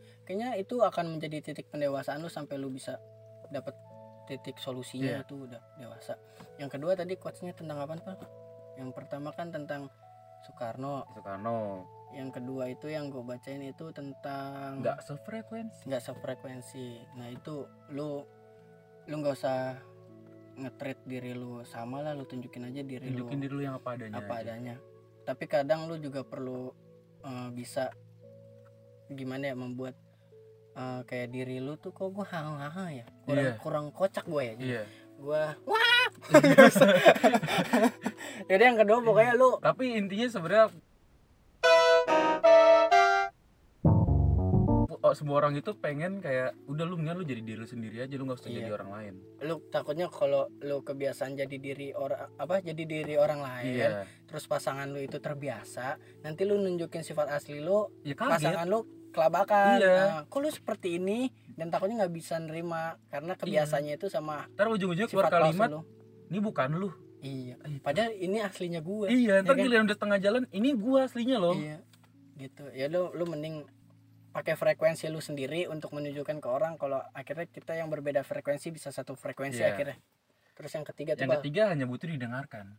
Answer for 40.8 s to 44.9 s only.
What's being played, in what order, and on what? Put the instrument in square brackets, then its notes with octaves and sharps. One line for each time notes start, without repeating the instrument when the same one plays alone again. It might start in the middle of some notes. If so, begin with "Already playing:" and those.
[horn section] B4 E5
C3 E3 F#3 D#4
D#4 A4 D5 E5
G4 F5
[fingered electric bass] F#2 A2 D#3 F3
C#2 F#2 C#3
F#2
F#1 G#2 C#3 F#3
E1 A2 A#3 D4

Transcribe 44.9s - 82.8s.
oh, semua orang itu pengen kayak udah lu mendingan lu jadi diri lu sendiri aja lu nggak usah Iya. jadi orang lain. Lu takutnya kalau lu kebiasaan jadi diri orang apa jadi diri orang lain iya. terus pasangan lu itu terbiasa nanti lu nunjukin sifat asli lu ya kaget. pasangan lu kelabakan. Iya. nah, kok lu seperti ini? Dan takutnya nggak bisa nerima karena kebiasaannya itu sama ntar ujung-ujungnya keluar kalimat lu. Ini bukan lu iya. Iya. padahal ini aslinya gue iya ntar kan? giliran udah tengah jalan ini gua aslinya loh. Iya gitu. Ya lu lu mending pakai frekuensi lu sendiri untuk menunjukkan ke orang kalau akhirnya kita yang berbeda frekuensi bisa satu frekuensi Iya. akhirnya. Terus yang ketiga tuh yang ketiga hanya butuh didengarkan.